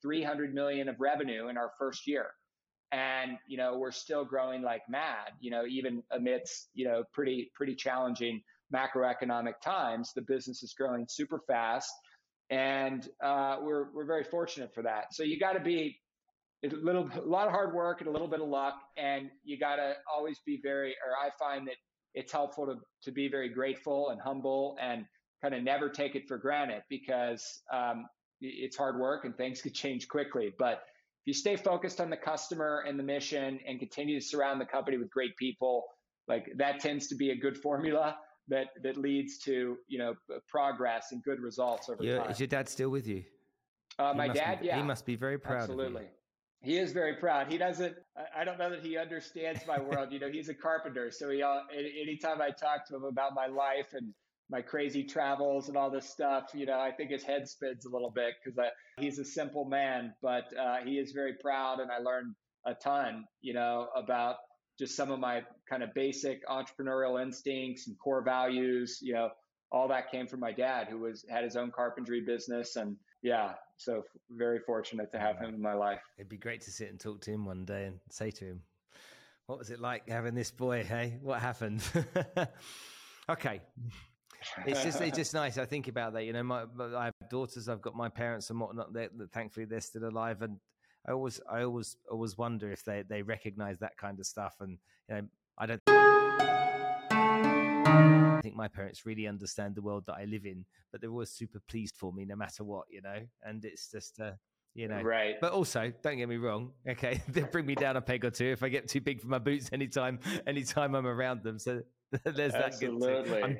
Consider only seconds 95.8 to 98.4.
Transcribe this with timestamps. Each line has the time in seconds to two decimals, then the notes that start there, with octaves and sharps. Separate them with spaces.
95.87 G#4
96.39 F#5
97.10 A3
97.44 D4
97.85 D#3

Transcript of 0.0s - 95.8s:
300 million of revenue in our first year and you know we're still growing like mad you know even amidst you know pretty pretty challenging macroeconomic times the business is growing super fast. And uh, we're we're very fortunate for that. So you got to be a little a lot of hard work and a little bit of luck. And you got to always be very or i find that it's helpful to, to be very grateful and humble and kind of never take it for granted because um, it's hard work and things could change quickly. But if you stay focused on the customer and the mission and continue to surround the company with great people, like that tends to be a good formula that that leads to you know progress and good results over yeah, time. Is your dad still with you? Uh, my dad, be, yeah, he must be very proud. Absolutely. He is very proud. He doesn't. I don't know that he understands my world. You know, he's a carpenter, so he. Anytime I talk to him about my life and my crazy travels and all this stuff, you know, I think his head spins a little bit because he's a simple man, but uh, he is very proud, and I learned a ton, you know, about just some of my kind of basic entrepreneurial instincts and core values. You know, all that came from my dad, who was had his own carpentry business, and yeah, so very fortunate to have him in my life. It'd be great to sit and talk to him one day and say to him, "What was it like having this boy? Hey, what happened?" okay. It's just it's just nice. I think about that. You know, my I have daughters. I've got my parents and whatnot. That thankfully they're still alive, and I always I always always wonder if they they recognize that kind of stuff. And you know, I don't